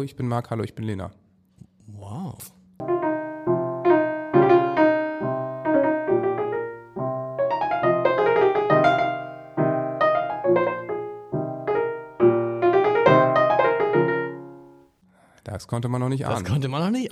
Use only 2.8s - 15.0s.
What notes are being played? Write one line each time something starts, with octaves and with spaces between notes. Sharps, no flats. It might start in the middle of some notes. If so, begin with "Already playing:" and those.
Already playing: C3 D#3 G3
F4
D#4
C3 F3
F4
D#4
C#3 G3 F4
G4
F4
D#4
C3 G3
D#4
C#4
D#4
A#2 G3 G4
G4
G#4
A#4
C3 G3
C#5
A#5
G#5
F5
C3 F3 D#5
C5
G#4
A#4
G#4
G4
G#4
C3 D#3 G3 D#5
F5
F5
C3 D#3 G3
D#5
F5
G#5
A#2 F3 C#5
C5
C5
G#4
C3 D#3 G3
G#4
A#4
A#2 G3
F4
G4
G#4
A#4
C3 D#3 G3 C5
D#5
G#5
C5
A#4
G#4
C#3 F3 A#4
A#4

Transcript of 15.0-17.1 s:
Das konnte man noch nicht Das ahnen. konnte man noch nicht.